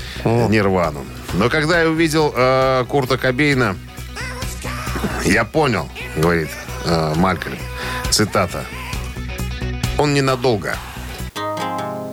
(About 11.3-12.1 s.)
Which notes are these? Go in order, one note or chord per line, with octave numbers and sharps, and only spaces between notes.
G#2 D#4
F3 G#3 C4
C3